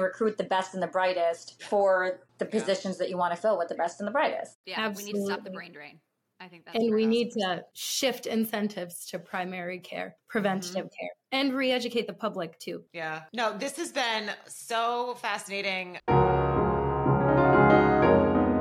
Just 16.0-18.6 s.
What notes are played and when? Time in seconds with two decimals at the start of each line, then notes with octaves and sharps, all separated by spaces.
16.08 C#2 C#3 F3 G#3 F#4 A#4
16.56 C#2 C#3 F3 G#3
17.05 C#2 C#3 F3 G#3
17.20 C#4
17.29 D#4
17.37 F4
17.45 F#4
17.53 C#2 C#3 F3 G#3 F4 G#4
17.70 D#4 F#4
18.01 F2 F3 G#3 A#4 C#5
18.35 B3 D#4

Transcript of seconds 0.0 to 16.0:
recruit the best and the brightest for the positions that you want to fill with the best and the brightest. yeah, we need to stop the brain drain. I think that's and we need to shift incentives to primary care, preventative care, and re educate the public too. Yeah. No, this has been so fascinating.